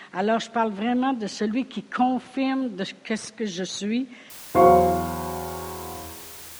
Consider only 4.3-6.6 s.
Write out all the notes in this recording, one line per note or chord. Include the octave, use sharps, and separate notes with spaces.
E2 F#3 F#4 C5 F5 C#6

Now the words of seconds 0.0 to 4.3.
Alors, je parle vraiment de celui qui confirme de ce que je suis